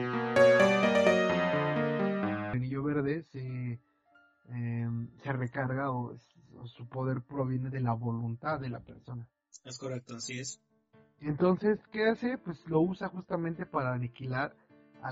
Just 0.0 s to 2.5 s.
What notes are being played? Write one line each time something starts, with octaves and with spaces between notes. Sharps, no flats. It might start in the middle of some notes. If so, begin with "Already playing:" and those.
Already playing: B2
A#3
B2 C#5
G3 D5
A#3 D#5
D5
F#3 D#5
F2
D3
A#3
G3
G#2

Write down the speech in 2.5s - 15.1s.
anillo verde se, em, se recarga o, su poder proviene de la voluntad de la persona. Es correcto, así es. Entonces, ¿qué hace? Pues lo usa justamente para aniquilar a